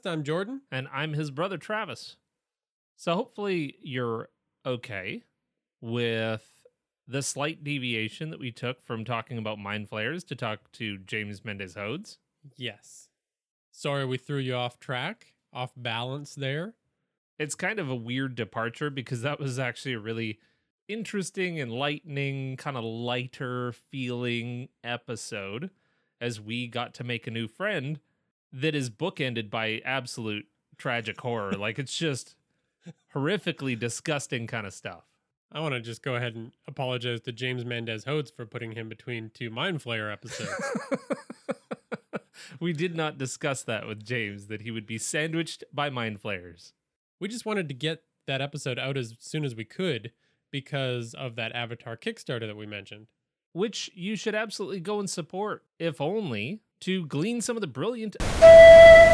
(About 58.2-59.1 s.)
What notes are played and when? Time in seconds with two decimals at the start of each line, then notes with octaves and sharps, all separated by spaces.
58.42 E5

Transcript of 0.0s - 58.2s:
I'm Jordan. And I'm his brother Travis. So hopefully you're okay with the slight deviation that we took from talking about mind flayers to talk to James Mendez Hodes. Yes. Sorry we threw you off track, off balance there. It's kind of a weird departure because that was actually a really interesting, enlightening, kind of lighter feeling episode as we got to make a new friend that is bookended by absolute tragic horror. like it's just horrifically disgusting kind of stuff. I want to just go ahead and apologize to James Mendez Hodes for putting him between two Mind Flayer episodes. we did not discuss that with James, that he would be sandwiched by Mind Flayers. We just wanted to get that episode out as soon as we could because of that Avatar Kickstarter that we mentioned. Which you should absolutely go and support, if only to glean some of the brilliant